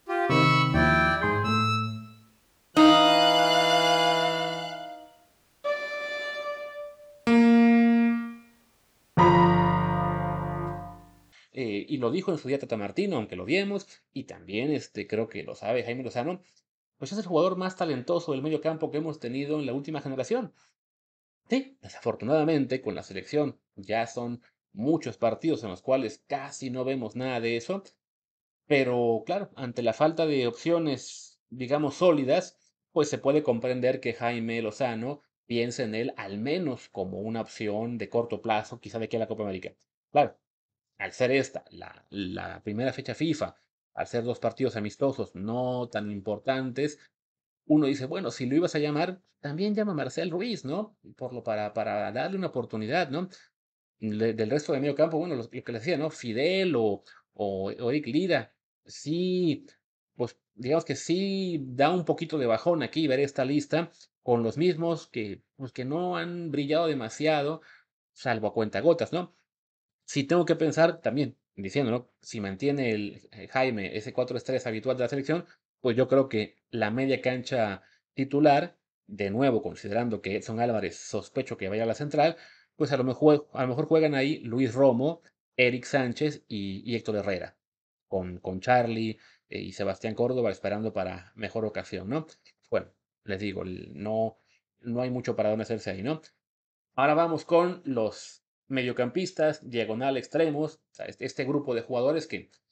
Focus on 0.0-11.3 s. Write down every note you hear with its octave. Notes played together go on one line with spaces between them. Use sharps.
F4 G4
C3 D#3 C4 B5 C#6 E6
D#2 F3 E4 D5 G5
G#2 G#4 C6 G6
A2 A3 E6
E3 D#4 F5 F#6
D5
A#3
G1 F3 A#5 B5